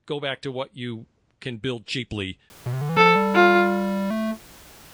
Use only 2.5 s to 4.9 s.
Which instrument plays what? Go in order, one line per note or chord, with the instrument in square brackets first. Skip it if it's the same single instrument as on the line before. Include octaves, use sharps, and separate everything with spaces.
[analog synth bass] B2
C3
D3
E3
[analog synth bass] F3 [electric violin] A4
[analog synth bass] G3
[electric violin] F4
[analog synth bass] A3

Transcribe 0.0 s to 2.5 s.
Go back to what you can build cheaply.